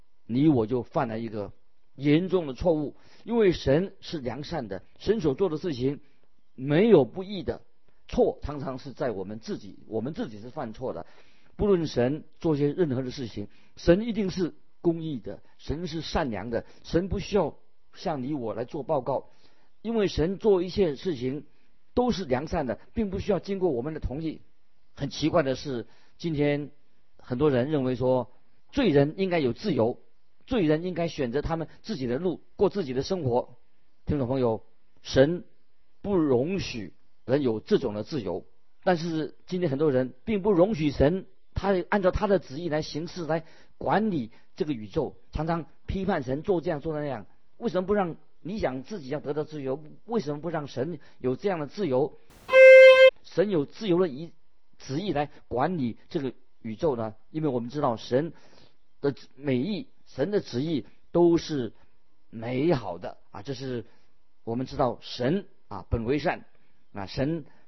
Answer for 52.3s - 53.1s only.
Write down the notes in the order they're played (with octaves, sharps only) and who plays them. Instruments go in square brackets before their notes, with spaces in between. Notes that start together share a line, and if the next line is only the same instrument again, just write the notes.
[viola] C5